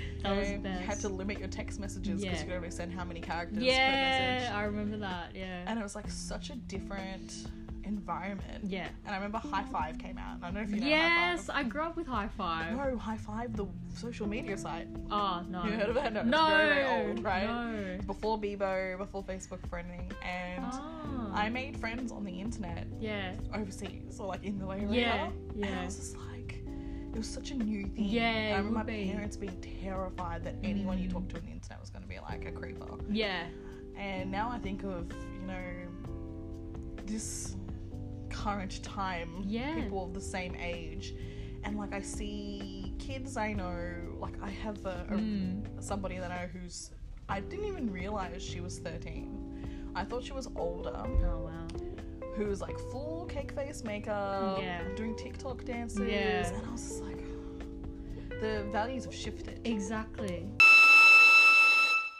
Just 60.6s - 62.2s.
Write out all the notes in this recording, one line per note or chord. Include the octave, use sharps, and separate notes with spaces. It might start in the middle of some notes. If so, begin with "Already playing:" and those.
Already playing: E6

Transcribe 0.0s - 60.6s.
That was know, the you had to limit your text messages because Yeah. you could only send how many characters per Yeah, message. I remember that. Yeah. And it was like such a different environment. yeah. And I remember Hi5 came out. I don't know if you know Yes, I grew up with Hi-5. No, Hi5, the social media site. Oh no. You heard of it? No, No. very, very old, right? No. Before Bebo, before Facebook friending, and Oh. I made friends on the internet Yeah. overseas or like in the Area. Yeah, And yeah. I was just like, it was such a new thing. Yeah, And I remember my be. parents being terrified that anyone you Mm. talked to on the internet was going to be like a creeper. Yeah. And now I think of, you know, this current time, Yeah. people of the same age, and like I see kids I know, like I have a, a Mm. somebody that I know who's, I didn't even realize she was 13. I thought she was older, Oh wow. who was like full cake face makeup, Yeah. doing TikTok dances, Yeah. and I was just like, the values have shifted, Exactly.